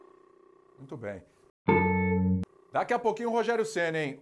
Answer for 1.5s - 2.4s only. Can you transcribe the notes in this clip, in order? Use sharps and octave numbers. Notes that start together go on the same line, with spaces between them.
F#2 A4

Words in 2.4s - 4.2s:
Daqui a pouquinho o Rogério Senna, hein?